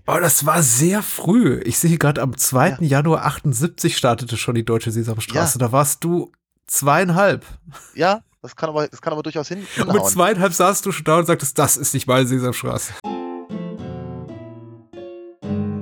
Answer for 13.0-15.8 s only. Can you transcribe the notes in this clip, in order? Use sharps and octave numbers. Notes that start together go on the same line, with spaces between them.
C4 F4 A4 F5 G#5 A5
F3 A3 E4
F2 B2 D3
A#2 E4
F4 C#5
G2 D3 D#3 G#3 D4 D#4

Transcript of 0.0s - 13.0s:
Oh, das war sehr früh. Ich sehe gerade am 2. Januar 78 startete schon die Deutsche Sesamstraße. Da warst du zweieinhalb. Ja, Das kann aber, das kann aber durchaus hin, Und mit zweieinhalb saßt du schon da und sagtest, das ist nicht meine Sesamstraße.